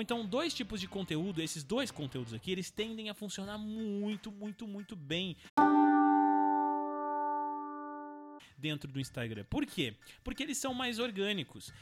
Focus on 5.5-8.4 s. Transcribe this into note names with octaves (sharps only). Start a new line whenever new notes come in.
D4 G4